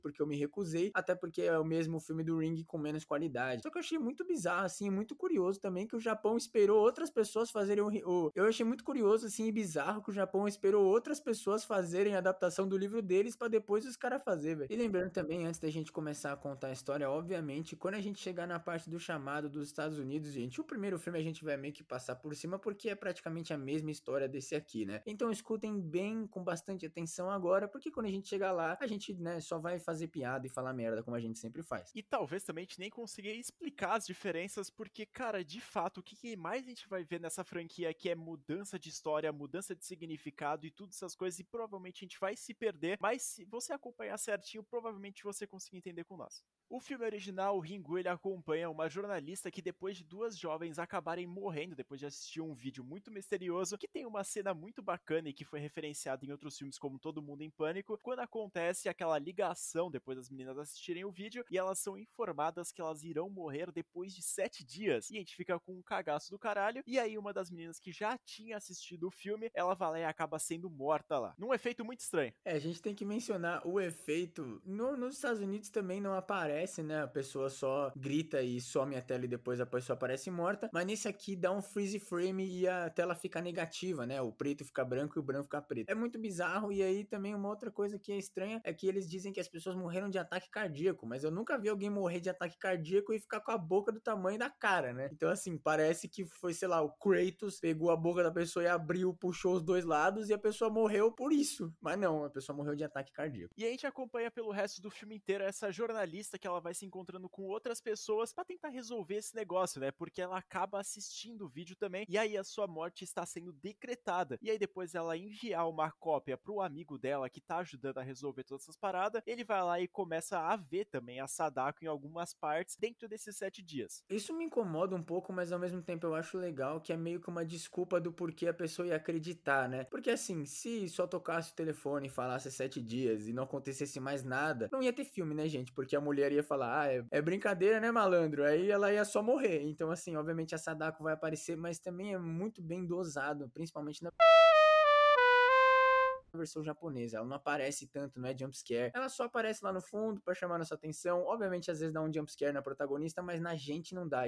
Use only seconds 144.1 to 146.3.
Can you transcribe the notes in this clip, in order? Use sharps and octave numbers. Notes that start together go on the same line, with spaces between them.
E5
D#5
D5
B4
C5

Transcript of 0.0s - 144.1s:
porque eu me recusei, até porque é o mesmo filme do Ring com menos qualidade. Só que eu achei muito bizarro, assim, muito curioso também que o Japão esperou outras pessoas fazerem o. Eu achei muito curioso, assim, e bizarro que o Japão esperou outras pessoas fazerem a adaptação do livro deles para depois os caras fazer, velho. E lembrando também, antes da gente começar a contar a história, obviamente, quando a gente chegar na parte do chamado dos Estados Unidos, gente, o primeiro filme a gente vai meio que passar por cima porque é praticamente a mesma história desse aqui, né? Então escutem bem, com bastante atenção agora, porque quando a gente chegar lá, a gente, né, só vai fazer piada e falar merda como a gente sempre faz. E talvez também a gente nem consiga explicar as diferenças, porque, cara, de fato, o que mais a gente vai ver nessa franquia aqui é mudança de história, mudança de significado e tudo essas coisas, e provavelmente a gente vai se perder, mas se você acompanhar certinho, provavelmente você consiga entender com nós. O filme original, o Ringu, ele acompanha uma jornalista que depois de duas jovens acabarem morrendo depois de assistir um vídeo muito misterioso, que tem uma cena muito bacana e que foi referenciada em outros filmes como Todo Mundo em Pânico, quando acontece aquela ligação depois das meninas assistirem o vídeo e elas são informadas que elas irão morrer depois de sete dias. E a gente fica com um cagaço do caralho, e aí uma das meninas que já tinha assistido o filme, ela vai lá e acaba sendo morta lá. Num efeito muito estranho. É, a gente tem que mencionar o efeito. No, nos Estados Unidos também não aparece né? A pessoa só grita e some a tela e depois a pessoa aparece morta. Mas nesse aqui dá um freeze frame e a tela fica negativa, né? O preto fica branco e o branco fica preto. É muito bizarro. E aí também uma outra coisa que é estranha é que eles dizem que as pessoas morreram de ataque cardíaco, mas eu nunca vi alguém morrer de ataque cardíaco e ficar com a boca do tamanho da cara, né? Então, assim, parece que foi, sei lá, o Kratos pegou a boca da pessoa e abriu, puxou os dois lados e a pessoa morreu por isso. Mas não, a pessoa morreu de ataque cardíaco. E a gente acompanha pelo resto do filme inteiro essa jornalista que ela vai se encontrando com outras pessoas para tentar resolver esse negócio, né? Porque ela acaba assistindo o vídeo também e aí a sua morte está sendo decretada. E aí depois ela enviar uma cópia pro amigo dela que tá ajudando a resolver todas essas paradas, ele vai lá e começa a ver também a Sadako em algumas partes dentro desses sete dias. Isso me incomoda um pouco, mas ao mesmo tempo eu acho legal que é meio que uma desculpa do porquê a pessoa ia acreditar, né? Porque assim, se só tocasse o telefone e falasse sete dias e não acontecesse mais nada, não ia ter filme, né, gente? Porque a mulher ia falar, ah, é, é, brincadeira, né, malandro? Aí ela ia só morrer. Então, assim, obviamente a Sadako vai aparecer, mas também é muito bem dosado, principalmente na